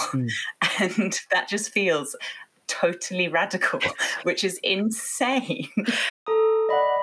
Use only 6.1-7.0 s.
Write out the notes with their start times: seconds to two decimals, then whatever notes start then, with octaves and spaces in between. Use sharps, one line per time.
6.27 A4 A#5 D#6
6.69 D5 D#5 F#5 B5